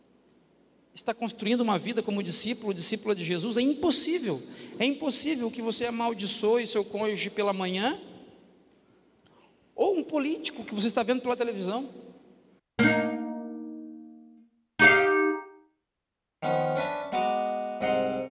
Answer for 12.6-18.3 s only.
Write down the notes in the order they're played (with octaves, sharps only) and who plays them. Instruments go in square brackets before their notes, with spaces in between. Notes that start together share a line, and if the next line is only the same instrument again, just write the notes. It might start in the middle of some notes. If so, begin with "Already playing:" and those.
[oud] A#3 D#4
D#4 G4 F5
[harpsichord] D#3 F3 B3 C#4
C#4 D4 B4 E5 A5
G#3 B3 F#4 D#5 A#5 D6
C2 G#2 D#5 F#5 A#5 C6